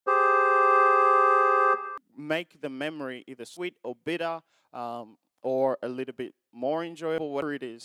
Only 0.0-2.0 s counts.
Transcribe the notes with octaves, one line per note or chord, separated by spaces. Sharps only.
G4 G#4 C5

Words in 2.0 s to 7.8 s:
make the memory either sweet or bitter um, or a little bit more enjoyable, whatever it is.